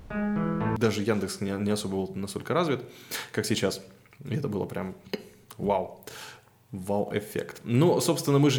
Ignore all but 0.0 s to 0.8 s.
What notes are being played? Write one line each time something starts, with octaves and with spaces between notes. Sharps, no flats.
G#3
E3
A2 A3